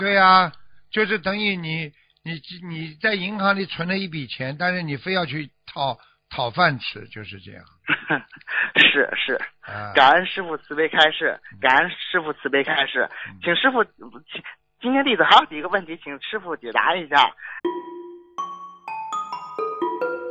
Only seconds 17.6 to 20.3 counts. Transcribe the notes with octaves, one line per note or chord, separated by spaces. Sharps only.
F4
C#6
A5
D#6
B5
A4
F4
B4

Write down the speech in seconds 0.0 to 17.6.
对呀、就是等于你你你在银行里存了一笔钱，但是你非要去讨讨饭吃，就是这样是 是，啊。感恩师傅慈悲开示，感恩师傅慈悲开示，嗯请师傅，请今天弟子还有几个问题，请师傅解答一下。